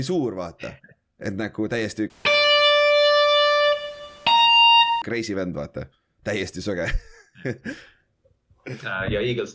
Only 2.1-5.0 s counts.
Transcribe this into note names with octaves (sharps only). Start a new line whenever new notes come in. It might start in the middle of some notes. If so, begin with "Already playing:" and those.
D5
A#5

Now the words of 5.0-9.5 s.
crazy vend, vaata, täiesti söge ja Eagles